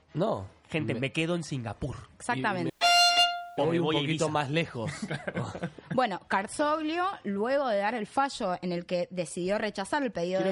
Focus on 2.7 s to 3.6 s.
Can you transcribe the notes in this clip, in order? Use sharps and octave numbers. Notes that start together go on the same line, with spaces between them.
F5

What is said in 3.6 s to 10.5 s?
Me voy Me un voy a poquito más lejos. Bueno, Carsoglio, luego de dar el fallo en el que decidió rechazar el pedido Quiero